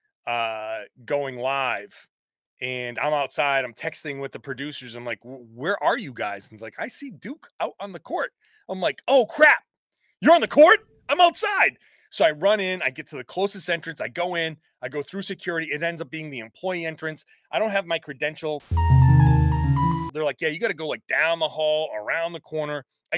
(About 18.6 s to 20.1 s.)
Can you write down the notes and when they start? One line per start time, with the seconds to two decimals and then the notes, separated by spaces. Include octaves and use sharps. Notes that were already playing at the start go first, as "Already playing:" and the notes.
18.71 E2
18.77 A#5
18.90 C3
19.02 A5
19.08 D#3
19.20 G#5
19.27 D#2 A5
19.45 D#2
19.52 A#5
19.64 C#3
19.76 B5
19.83 E3
19.91 B5